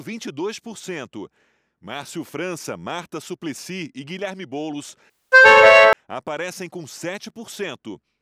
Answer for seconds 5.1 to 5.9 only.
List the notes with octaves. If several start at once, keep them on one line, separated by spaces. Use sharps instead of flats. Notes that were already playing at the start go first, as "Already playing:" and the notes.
C5
A4 C#5
C#5 E5